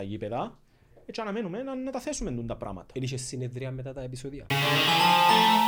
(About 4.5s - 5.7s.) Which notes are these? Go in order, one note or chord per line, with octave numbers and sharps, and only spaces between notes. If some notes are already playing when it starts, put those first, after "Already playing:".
C#3
D3
D#3
E3 G#5
F3 A5
A3 A#5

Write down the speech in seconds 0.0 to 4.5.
γήπεδα. Έτσι αναμένουμε να, να τα θέσουμε τούτα τα πράγματα. Δεν είχε συνεδρία μετά τα επεισόδια;